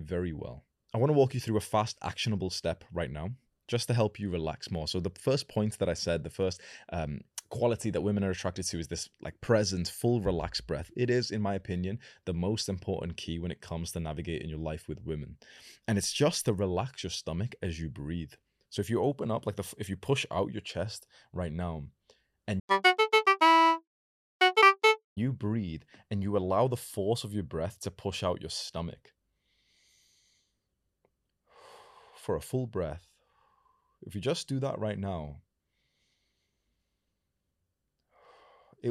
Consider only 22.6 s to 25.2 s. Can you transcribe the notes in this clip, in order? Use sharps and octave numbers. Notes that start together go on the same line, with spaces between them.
G3
F#4
A4
A4
G4
E4
F#4
A4
G4
A4